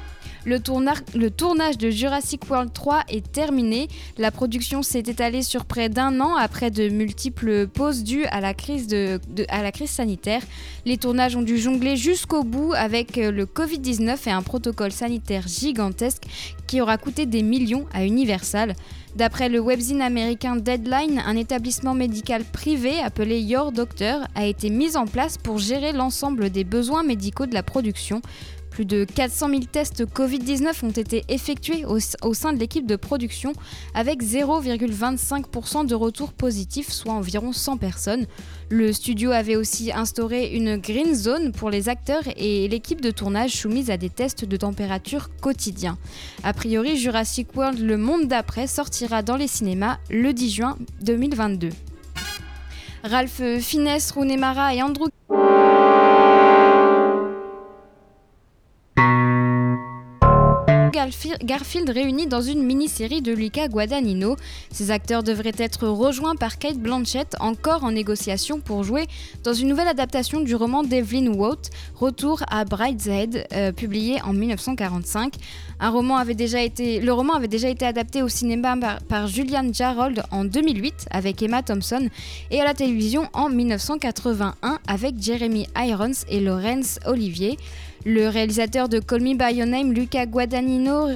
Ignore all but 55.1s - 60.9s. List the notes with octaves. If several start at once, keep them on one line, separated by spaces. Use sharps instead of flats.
G#3 A3 C#4 D4 G4
B2 A#5 C#6 B6
D1 C#5 C6 E6
D3 E5